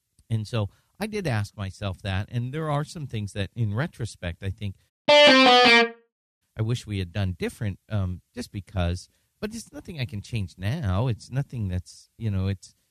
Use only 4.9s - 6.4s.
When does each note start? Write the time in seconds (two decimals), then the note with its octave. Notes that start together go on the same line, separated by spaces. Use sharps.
5.09 D4
5.27 C4
5.46 B3
5.65 A#3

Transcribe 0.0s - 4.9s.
And so I did ask myself that, and there are some things that, in retrospect, I think